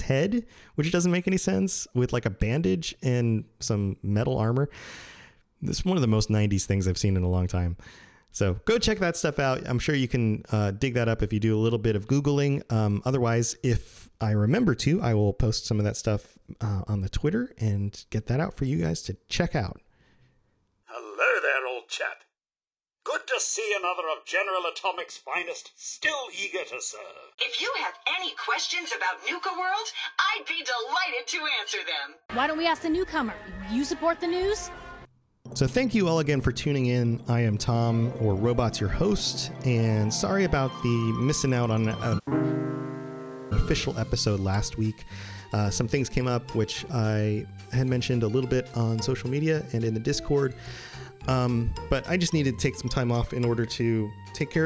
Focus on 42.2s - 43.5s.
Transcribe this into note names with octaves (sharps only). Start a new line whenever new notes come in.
C#3
C3 D#3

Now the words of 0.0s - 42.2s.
head, which doesn't make any sense with like a bandage and some metal armor. This is one of the most 90s things I've seen in a long time. So go check that stuff out. I'm sure you can uh, dig that up if you do a little bit of Googling. Um, otherwise, if I remember to, I will post some of that stuff uh, on the Twitter and get that out for you guys to check out. Hello there, old chap. Good to see another of General Atomic's finest, still eager to serve. If you have any questions about Nuka World, I'd be delighted to answer them. Why don't we ask the newcomer? You support the news? So thank you all again for tuning in. I am Tom, or Robots, your host, and sorry about the missing out on an